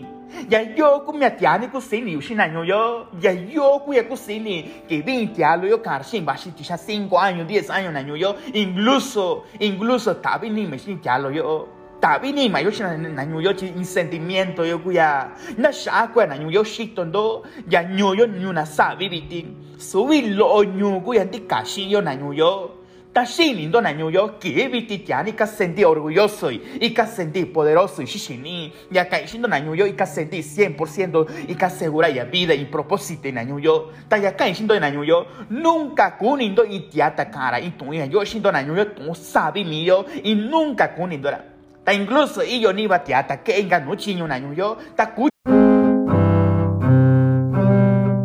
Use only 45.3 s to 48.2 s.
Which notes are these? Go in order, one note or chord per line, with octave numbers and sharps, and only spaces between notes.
G#3 C4
G2 E3
C3
B2 G3